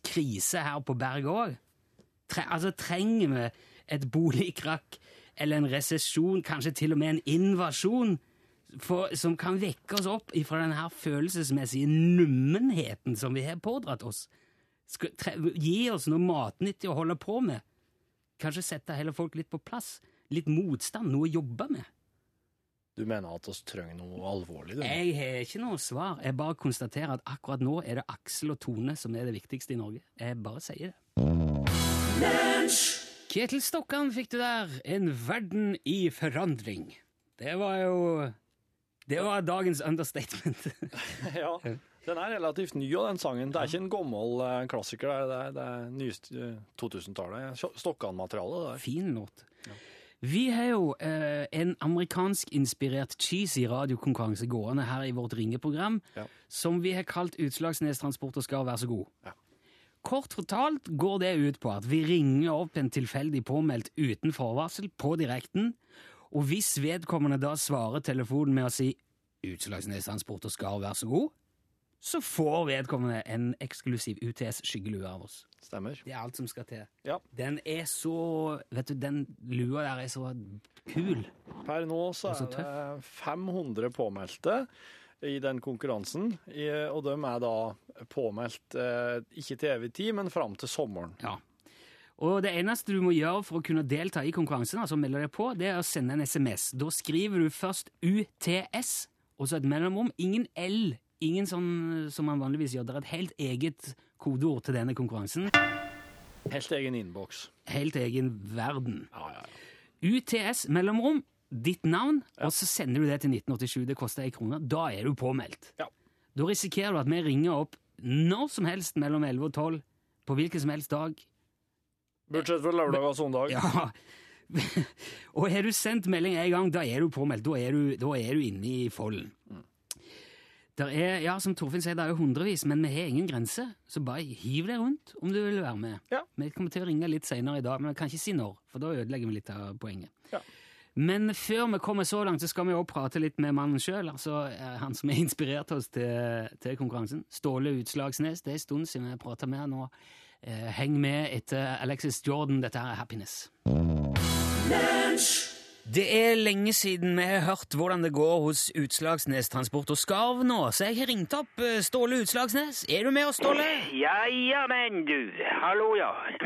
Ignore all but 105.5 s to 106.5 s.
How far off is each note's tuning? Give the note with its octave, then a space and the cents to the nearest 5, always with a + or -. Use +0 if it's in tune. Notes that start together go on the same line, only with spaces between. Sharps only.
D4 +0 F5 -25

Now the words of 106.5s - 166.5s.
Helt egen innboks. Helt egen verden. Ja, ja, ja. UTS, mellomrom, ditt navn, og så sender du det til 1987. Det koster ei krone. Da er du påmeldt. Ja. Da risikerer du at vi ringer opp når som helst mellom 11 og 12, på hvilken som helst dag. Budsjett for lørdag og søndag. Ja. og har du sendt melding en gang, da er du påmeldt. Da er du, da er du inne i folden. Der er, ja, Som Torfinn sier, det er jo hundrevis, men vi har ingen grense. Så bare hiv deg rundt om du vil være med. Ja. Vi kommer til å ringe litt senere i dag, men jeg kan ikke si når, for da ødelegger vi litt av poenget. Ja. Men før vi kommer så langt, så skal vi også prate litt med mannen sjøl. Altså eh, han som har inspirert oss til, til konkurransen. Ståle Utslagsnes. Det er en stund siden vi prata med han nå. Eh, heng med etter Alexis Jordan. Dette her er Happiness. Det er lenge siden vi har hørt hvordan det går hos Utslagsnes Transport og Skarv nå, så jeg har ringt opp eh, Ståle Utslagsnes. Er du med oss, Ståle? Ja, ja, men du. Hallo, ja.